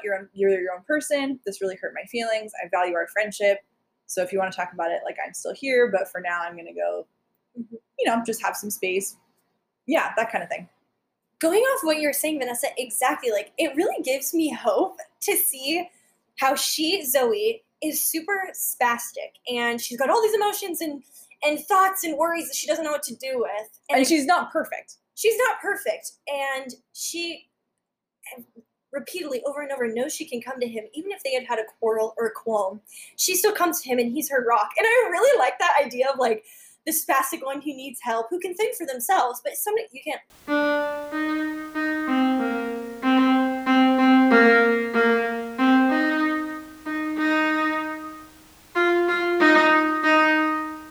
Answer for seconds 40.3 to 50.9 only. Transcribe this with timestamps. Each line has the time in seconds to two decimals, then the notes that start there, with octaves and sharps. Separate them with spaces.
40.48 D4
41.12 D#4
41.75 D#4
42.08 C4
42.39 A#3
43.03 C4
43.66 C4
43.98 C4
44.31 A#3
44.94 A#3
45.58 C4
45.89 D#4
46.86 D#4
47.18 D#4
48.76 F4
49.08 F4
49.40 D#4
50.04 D#4